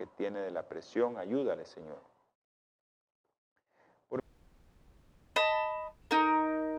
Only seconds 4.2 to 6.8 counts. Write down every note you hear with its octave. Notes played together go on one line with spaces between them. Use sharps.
D#5 A5 B5
D#4 A#4